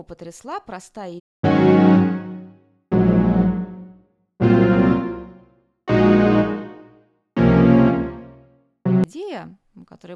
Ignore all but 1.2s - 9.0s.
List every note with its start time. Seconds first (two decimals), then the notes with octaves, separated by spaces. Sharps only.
1.43 G#2 D#3 F#3 C#4 F#4
2.92 A#1 G#2 F#3
4.40 C2 A#2 F#3 C4 F4
5.88 A#1 A#2 G#3 D#4 F#4
7.36 C#2 C3 F3 A#3 C#4
8.85 C3 F#3